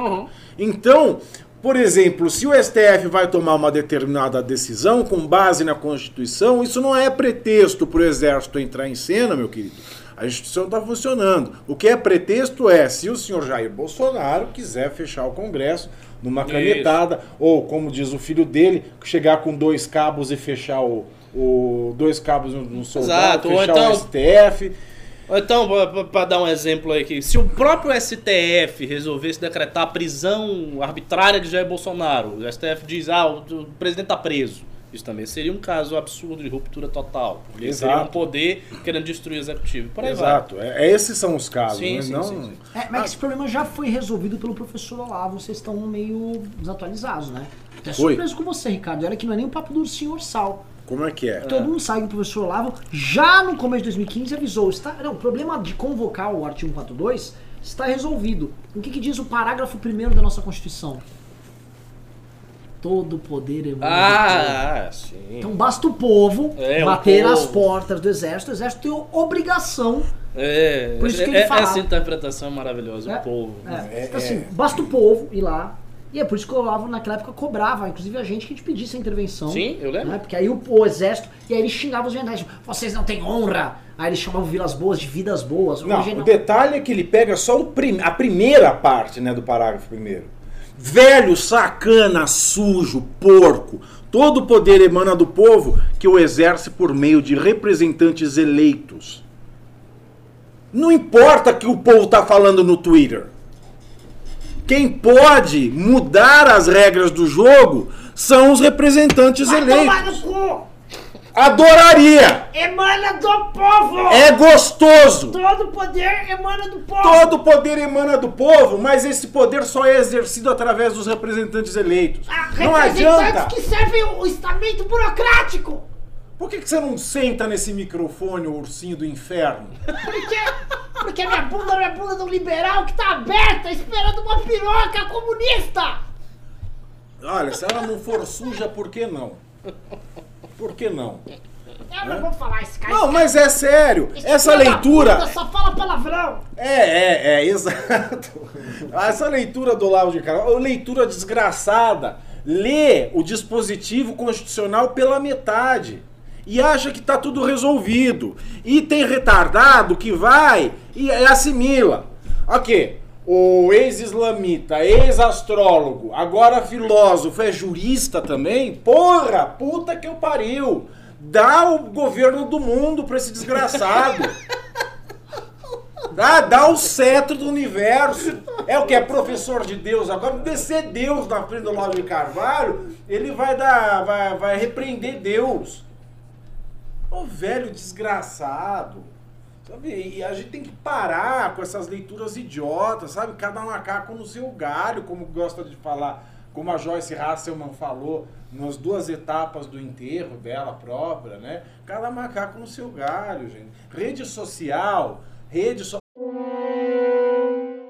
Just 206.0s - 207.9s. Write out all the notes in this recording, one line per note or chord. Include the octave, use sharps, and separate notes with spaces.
B3 C4 B4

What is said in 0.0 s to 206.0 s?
uhum. Então, por exemplo, se o STF vai tomar uma determinada decisão com base na Constituição, isso não é pretexto para o Exército entrar em cena, meu querido. A Constituição está funcionando. O que é pretexto é se o senhor Jair Bolsonaro quiser fechar o Congresso numa Isso. canetada, ou como diz o filho dele, chegar com dois cabos e fechar o. o dois cabos no, soldado, Exato, fechar então- o STF. Então, para dar um exemplo aí aqui, se o próprio STF resolvesse decretar a prisão arbitrária de Jair Bolsonaro, o STF diz, ah, o, o presidente está preso. Isso também seria um caso absurdo de ruptura total. Porque Exato. seria um poder querendo destruir o executivo. Por aí vai. Exato. É, é- esses são os casos, Sim, mas sim, não. sim, sim. É, mas esse problema já foi resolvido pelo professor Olavo, vocês estão meio desatualizados, né? Até Foi. surpreso com você, Ricardo. Olha que não é nem o papo do senhor Sal. Como é que é? Todo mundo sabe que o professor Olavo, já no começo de 2015, avisou. Está, não, o problema de convocar o artigo 142 está resolvido. O que, que diz o parágrafo 1 da nossa Constituição? Todo poder emana do povo. Ah, sim. Então basta o povo É, o bater povo. as portas do exército. O exército tem obrigação. É, Por isso que é- ele é- fala. essa interpretação é maravilhosa, É. o povo. É, É, então, assim, é. basta o povo ir lá. E é por isso que o Olavo naquela época cobrava, inclusive a gente que a gente pedisse a intervenção. Sim, eu lembro. Né? Porque aí o, o exército, e aí ele xingava os generais, vocês não têm honra. Aí ele chamava Vilas Boas de vidas boas. Não, o detalhe é que ele pega só o prim- a primeira parte né, do parágrafo primeiro. Velho, sacana, sujo, porco. Todo o poder emana do povo que o exerce por meio de representantes eleitos. Não importa que o povo tá falando no Twitter. Quem pode mudar as regras do jogo são os representantes eleitos. Adoraria! Emana do povo! É gostoso! Todo poder emana do povo! Todo poder emana do povo, mas esse poder só é exercido através dos representantes eleitos. Ah, não adianta! que servem o estamento burocrático! Por que, que você não senta nesse microfone, o ursinho do inferno? Porque, porque minha bunda não é bunda de um liberal que tá aberta esperando uma piroca comunista! Olha, se ela não for suja, por que não? Por que não? Eu não vou falar esse cara. Não, mas é sério. esse Essa leitura. puta só fala palavrão! É, é, é, exato. Essa leitura do Olavo de Carvalho, é leitura desgraçada, lê o dispositivo constitucional pela metade e acha que tá tudo resolvido. E tem retardado que vai e assimila. Ok, o ex-islamita, ex-astrólogo, agora filósofo, é jurista também? Porra, puta que eu pariu! Dá o governo do mundo pra esse desgraçado. Dá, dá o cetro do universo. É o que? É professor de Deus. Agora, descer Deus na frente do Olavo de Carvalho, ele vai dar. Vai, vai repreender Deus. Ô velho desgraçado. Sabe? E a gente tem que parar com essas leituras idiotas, sabe? Cada macaco no seu galho, como gosta de falar, como a Joyce Hasselman falou nas duas etapas do enterro dela própria, né? Cada macaco no seu galho, gente. Rede social, rede so...